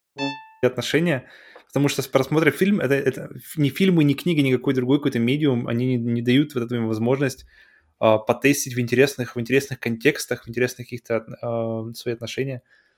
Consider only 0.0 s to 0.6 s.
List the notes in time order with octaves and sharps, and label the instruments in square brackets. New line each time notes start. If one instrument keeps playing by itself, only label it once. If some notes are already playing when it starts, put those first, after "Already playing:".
[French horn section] C#3 [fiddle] A5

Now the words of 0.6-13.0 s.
отношения, потому что с просмотра фильм, это, это ни фильмы, ни книги, ни какой другой какой-то медиум, они не, не дают вот эту возможность а, потестить в интересных, в интересных контекстах, в интересных каких-то а, свои отношения.